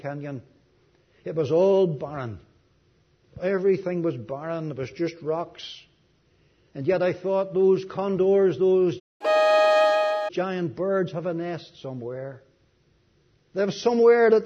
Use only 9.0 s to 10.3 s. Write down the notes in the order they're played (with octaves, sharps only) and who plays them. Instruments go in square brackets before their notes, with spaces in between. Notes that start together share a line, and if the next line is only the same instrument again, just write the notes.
[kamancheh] D#5 G#5